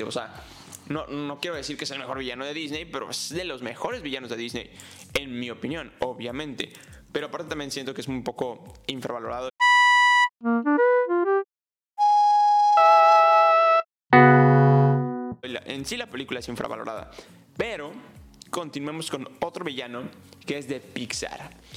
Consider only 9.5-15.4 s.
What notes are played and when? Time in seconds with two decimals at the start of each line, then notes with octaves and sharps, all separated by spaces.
9.61 B5
10.43 A#3
10.65 D4
10.78 B4
11.08 F4
11.25 G4
11.99 G#5
12.77 E5
14.13 C#3 B3 F#4